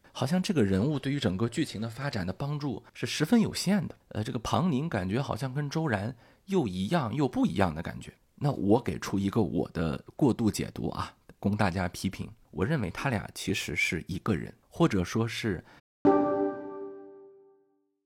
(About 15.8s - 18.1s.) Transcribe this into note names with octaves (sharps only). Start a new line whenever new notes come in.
D4 G4